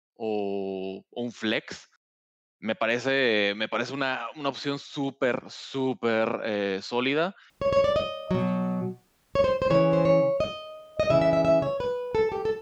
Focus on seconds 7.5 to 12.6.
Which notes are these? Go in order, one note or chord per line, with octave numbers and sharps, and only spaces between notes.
C#5
C#5
D5
D#5
B2 F#3
C#5
C5
C5
C#3 E3 C#5
C5
C#5
D#5
D#5
C#3 E3 E5
E5
E5
E5
C#5
B4
A4
G4
A4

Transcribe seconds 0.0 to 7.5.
o, un flex, me parece, me parece una, una opción súper, súper sólida